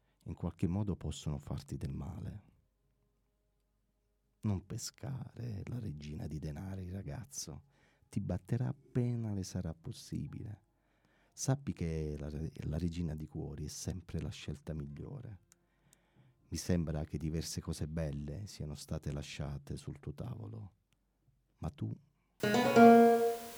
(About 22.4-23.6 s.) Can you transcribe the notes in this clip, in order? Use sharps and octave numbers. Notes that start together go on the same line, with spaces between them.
G#3
B3
C#4
A#3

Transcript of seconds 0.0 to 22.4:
in qualche modo possono farti del male non pescare la regina di denari ragazzo ti batterà appena le sarà possibile Sappi che la, la regina di cuori è sempre la scelta migliore. Mi sembra che diverse cose belle siano state lasciate sul tuo tavolo, ma tu,